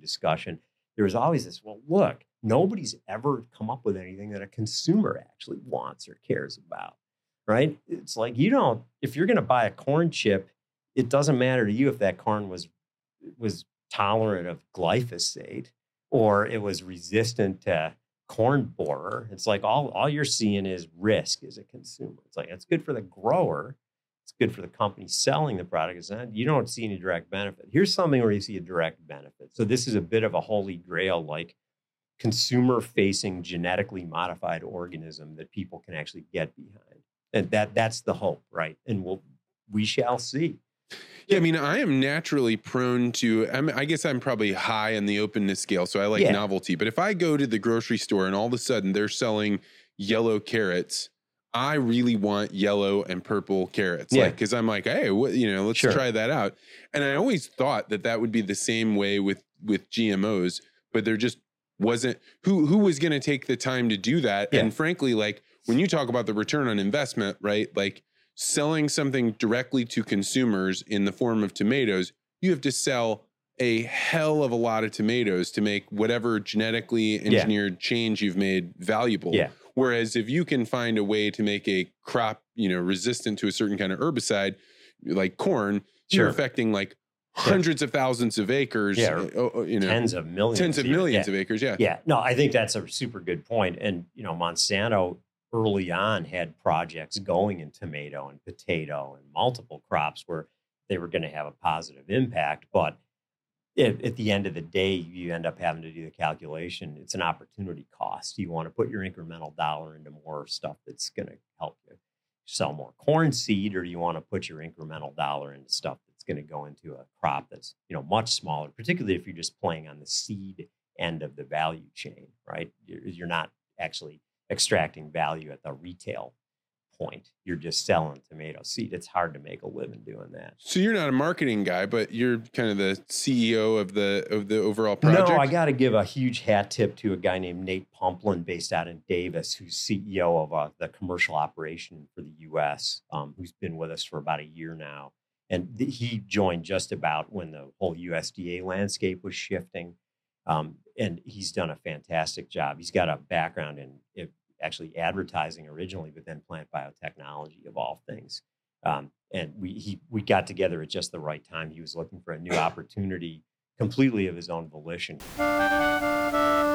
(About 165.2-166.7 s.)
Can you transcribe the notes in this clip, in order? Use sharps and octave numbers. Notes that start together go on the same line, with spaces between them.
D4 F5
G5
D4
F#5
D4 F5
D4 E5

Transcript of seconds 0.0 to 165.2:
discussion, there was always this, well, look, nobody's ever come up with anything that a consumer actually wants or cares about. Right? It's like you don't, if you're going to buy a corn chip, it doesn't matter to you if that corn was was tolerant of glyphosate or it was resistant to corn borer. It's like all, all you're seeing is risk as a consumer. It's like it's good for the grower, it's good for the company selling the product. It's not, you don't see any direct benefit. Here's something where you see a direct benefit. So this is a bit of a holy grail, like consumer facing genetically modified organism that people can actually get behind. And that that's the hope, right? And we'll we shall see. Yeah, I mean, I am naturally prone to. I, mean, I guess I'm probably high on the openness scale, so I like yeah. novelty. But if I go to the grocery store and all of a sudden they're selling yellow carrots, I really want yellow and purple carrots. Yeah. Like, because I'm like, hey, what, you know, let's Sure. try that out. And I always thought that that would be the same way with with GMOs, but there just wasn't who who was going to take the time to do that. Yeah. And frankly, like when you talk about the return on investment, right? Like selling something directly to consumers in the form of tomatoes, you have to sell a hell of a lot of tomatoes to make whatever genetically engineered change you've made valuable. Yeah. Whereas if you can find a way to make a crop, you know, resistant to a certain kind of herbicide, like corn, you're affecting like Sure. hundreds of thousands of acres. Yeah, uh, oh, you know, tens of millions, tens of millions Yeah. of acres. Yeah. Yeah, no, I think that's a super good point. And you know, Monsanto early on had projects going in tomato and potato and multiple crops where they were going to have a positive impact. But at, at the end of the day, you end up having to do the calculation. It's an opportunity cost. You want to put your incremental dollar into more stuff that's going to help you sell more corn seed, or you want to put your incremental dollar into stuff that's going to go into a crop that's you know much smaller, particularly if you're just playing on the seed end of the value chain, right? You're, you're not actually extracting value at the retail point. You're just selling tomato seed. It's hard to make a living doing that. So you're not a marketing guy, but you're kind of the CEO of the of the overall project. No, I got to give a huge hat tip to a guy named Nate Pumplin, based out in Davis, who's CEO of uh, the commercial operation for the U.S., um, who's been with us for about a year now. And th- he joined just about when the whole USDA landscape was shifting. Um, and he's done a fantastic job. He's got a background in it, actually advertising originally, but then plant biotechnology of all things. Um, and we he we got together at just the right time. He was looking for a new opportunity completely of his own volition.